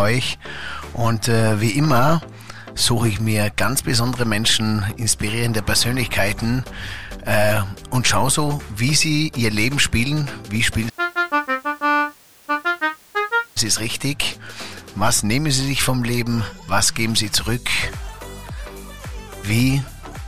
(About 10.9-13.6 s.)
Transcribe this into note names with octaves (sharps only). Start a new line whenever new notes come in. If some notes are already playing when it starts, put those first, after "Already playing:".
F4
F4
D4
C4
D4
D4
D4
F4
D#4
G#4
A#4